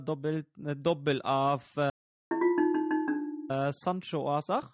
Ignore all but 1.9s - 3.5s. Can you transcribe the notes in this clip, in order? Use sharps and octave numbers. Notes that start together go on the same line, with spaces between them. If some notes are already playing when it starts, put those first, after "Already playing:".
E4
F4
D#4
D#4
D#4
D4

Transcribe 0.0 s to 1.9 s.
Dobbel, dobbel av